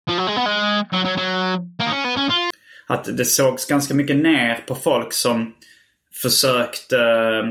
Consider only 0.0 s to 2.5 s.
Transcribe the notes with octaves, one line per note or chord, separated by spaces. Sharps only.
F3
F#3
G#3
B3
G#3
F#3
F#3
F#3
A#3
D#4
C#4
B3
C#4
F4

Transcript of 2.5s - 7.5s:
att det sågs ganska mycket ner på folk som försökte